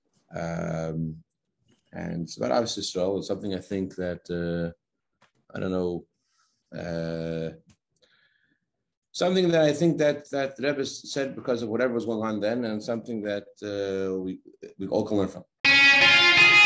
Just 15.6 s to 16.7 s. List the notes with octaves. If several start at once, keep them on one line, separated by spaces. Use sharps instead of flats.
C#4
F4
G#4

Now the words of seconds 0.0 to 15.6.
Um, and it's about Ahavas Yisrael. It's something I think that, uh, I don't know, uh, something that I think that that Rebbe said because of whatever was going on then, and something that uh, we we all can learn from.